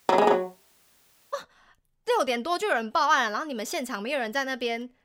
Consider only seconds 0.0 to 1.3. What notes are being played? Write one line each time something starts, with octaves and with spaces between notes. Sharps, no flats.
F#3
G#3
F#3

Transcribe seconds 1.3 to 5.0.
六点多就有人报案了，然后你们现场没有人在那边。